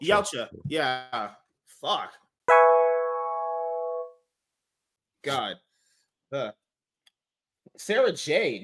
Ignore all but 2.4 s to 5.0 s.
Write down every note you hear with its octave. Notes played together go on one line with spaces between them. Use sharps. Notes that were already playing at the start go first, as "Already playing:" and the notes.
B4 E5 G#5 C#6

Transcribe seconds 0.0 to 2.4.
Yalcha. Yeah. Fuck.